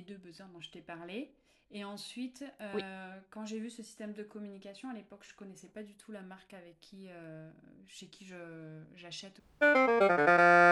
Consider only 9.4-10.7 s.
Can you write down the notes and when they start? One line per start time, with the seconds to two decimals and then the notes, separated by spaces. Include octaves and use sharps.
9.62 D4
9.75 C4
9.87 A#3
10.00 G3
10.09 F3
10.17 D3
10.27 F3
10.38 F3